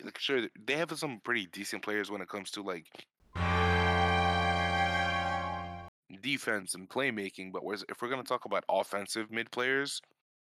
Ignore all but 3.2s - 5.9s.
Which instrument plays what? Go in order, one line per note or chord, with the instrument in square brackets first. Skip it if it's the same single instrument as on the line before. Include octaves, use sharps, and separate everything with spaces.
[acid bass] F2 [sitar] B2 D3 G#3 [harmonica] C#4 C6 [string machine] G5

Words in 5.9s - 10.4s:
defense and playmaking. But if we're gonna talk about offensive mid players,